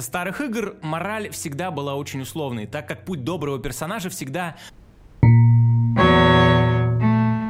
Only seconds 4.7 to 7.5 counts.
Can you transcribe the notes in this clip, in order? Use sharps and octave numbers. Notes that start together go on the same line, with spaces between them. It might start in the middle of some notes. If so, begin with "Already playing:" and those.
A#2
E2 F#3 C#5
A3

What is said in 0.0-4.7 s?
старых игр, мораль всегда была очень условной, так как путь доброго персонажа всегда